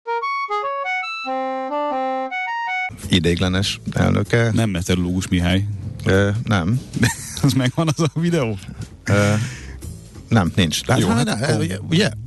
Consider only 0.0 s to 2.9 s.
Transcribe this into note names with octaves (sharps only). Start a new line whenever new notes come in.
A#4
C#6
G#4
C#5
F#5
E6
C4
D4
C4
F#5
A#5
F#5